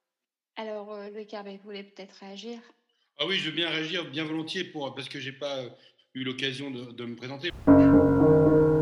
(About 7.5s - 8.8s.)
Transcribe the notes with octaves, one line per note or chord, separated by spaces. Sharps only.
F#1
F#1
D#3
D#3